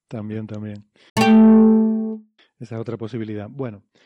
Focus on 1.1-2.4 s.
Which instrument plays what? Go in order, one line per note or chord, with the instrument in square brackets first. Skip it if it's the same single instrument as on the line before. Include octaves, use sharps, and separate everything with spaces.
[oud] A3 G4